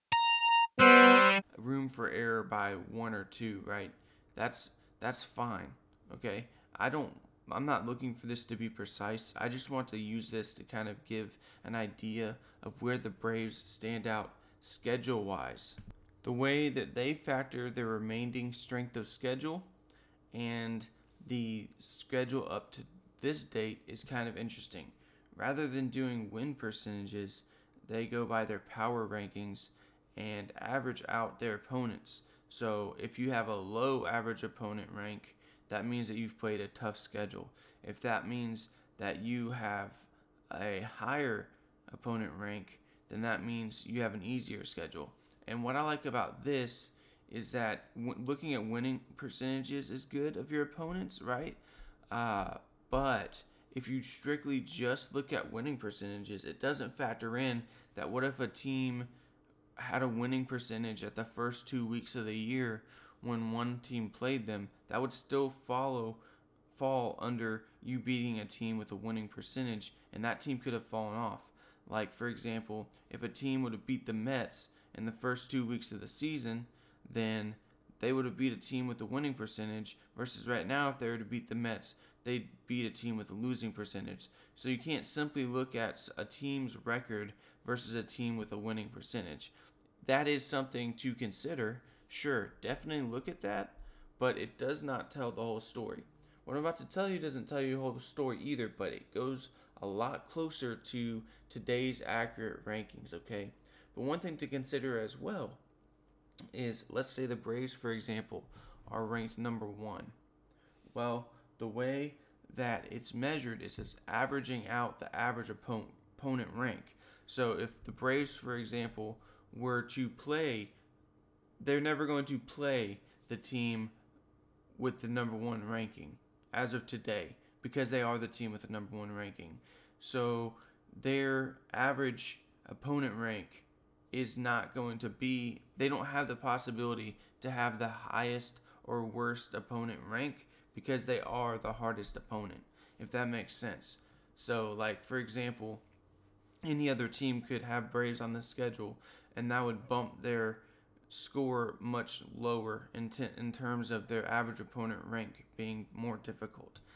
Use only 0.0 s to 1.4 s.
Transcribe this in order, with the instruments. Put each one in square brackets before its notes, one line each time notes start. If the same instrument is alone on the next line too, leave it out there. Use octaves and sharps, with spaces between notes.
[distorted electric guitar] A#5
[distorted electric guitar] G3 [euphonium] B3 [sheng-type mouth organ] C5 E6 F#6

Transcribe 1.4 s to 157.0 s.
room for error by one or two, right? That's that's fine. Okay? I don't I'm not looking for this to be precise. I just want to use this to kind of give an idea of where the Braves stand out schedule wise. The way that they factor their remaining strength of schedule and the schedule up to this date is kind of interesting. Rather than doing win percentages, they go by their power rankings and average out their opponents. So if you have a low average opponent rank, that means that you've played a tough schedule. If that means that you have a higher opponent rank, then that means you have an easier schedule. And what I like about this is that looking at winning percentages is good of your opponents, right? Uh, but if you strictly just look at winning percentages, it doesn't factor in that what if a team had a winning percentage at the first two weeks of the year when one team played them, that would still follow fall under you beating a team with a winning percentage, and that team could have fallen off. Like for example, if a team would have beat the Mets in the first two weeks of the season, then they would have beat a team with a winning percentage versus right now if they were to beat the Mets, they'd beat a team with a losing percentage. So you can't simply look at a team's record versus a team with a winning percentage. That is something to consider Sure, definitely look at that, but it does not tell the whole story. What I'm about to tell you doesn't tell you the whole story either, but it goes a lot closer to today's accurate rankings, okay? But one thing to consider as well is let's say the Braves, for example, are ranked number one. Well, the way that it's measured is it's averaging out the average opponent opponent rank. So if the Braves, for example, were to play they're never going to play the team with the number one ranking as of today because they are the team with the number one ranking. So their average opponent rank is not going to be, they don't have the possibility to have the highest or worst opponent rank because they are the hardest opponent, if that makes sense. So, like, for example, any other team could have Braves on the schedule and that would bump their score much lower in, t- in terms of their average opponent rank being more difficult.